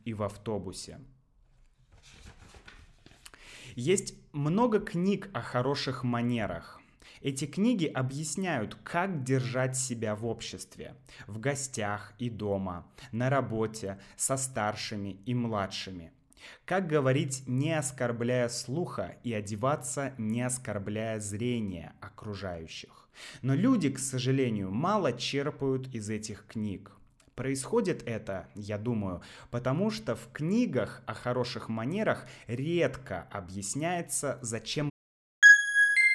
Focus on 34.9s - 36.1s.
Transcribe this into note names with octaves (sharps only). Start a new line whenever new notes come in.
G#6
C7